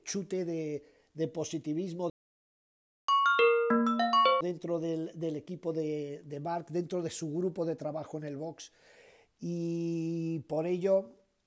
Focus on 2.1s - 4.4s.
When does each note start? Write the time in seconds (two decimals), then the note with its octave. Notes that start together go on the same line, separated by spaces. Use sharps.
3.08 C#6
3.26 F6
3.39 A#4
3.70 A#3
3.87 E6
3.99 F5
4.13 C#6
4.25 C5